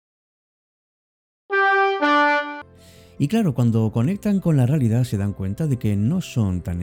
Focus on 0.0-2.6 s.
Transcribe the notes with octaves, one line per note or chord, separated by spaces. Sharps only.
G4
D4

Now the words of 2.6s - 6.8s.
Y claro, cuando conectan con la realidad se dan cuenta de que no son tan